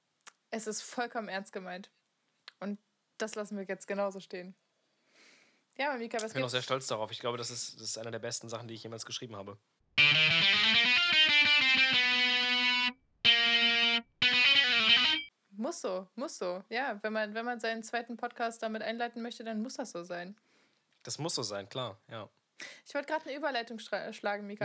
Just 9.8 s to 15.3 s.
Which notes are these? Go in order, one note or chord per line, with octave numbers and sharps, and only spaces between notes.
D3
D#3
E3
G3
G#3
A3
A#3
B3
F4
D#4
D4
D4
C4
C4
B3
A#3
B3
B3
C#4
C#4
B3
A#3
A3
A#3
B3
D#4